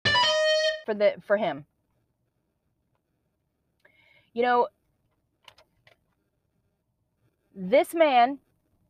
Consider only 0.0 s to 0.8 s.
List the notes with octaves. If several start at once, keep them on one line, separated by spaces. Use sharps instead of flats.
D5
B5
D#5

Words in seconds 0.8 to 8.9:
for the for him you know this man